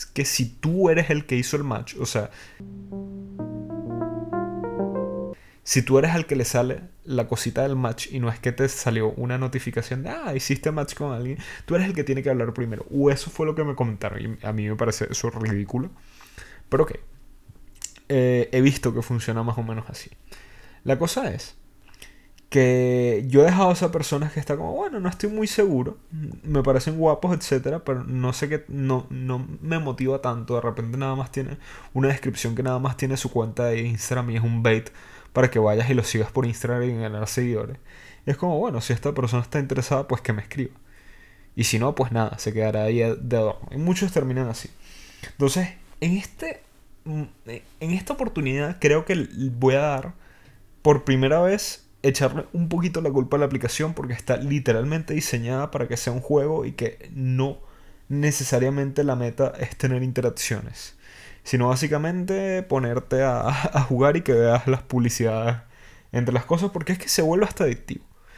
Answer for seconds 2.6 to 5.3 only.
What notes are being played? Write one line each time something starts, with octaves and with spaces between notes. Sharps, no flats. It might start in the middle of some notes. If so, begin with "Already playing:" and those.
Already playing: A#2 G3
G3
A#2 D#4
E4
A#2 F4
E4
G3 F4
A#4
G3
C5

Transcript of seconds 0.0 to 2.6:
que si tú eres el que hizo el match, o sea,